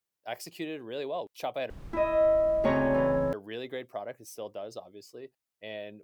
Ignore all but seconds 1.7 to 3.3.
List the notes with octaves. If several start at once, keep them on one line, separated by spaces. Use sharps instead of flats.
E4 D#5
D2 C#3 C4 C#5 A#5
E3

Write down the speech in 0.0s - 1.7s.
executed really well. Shopify had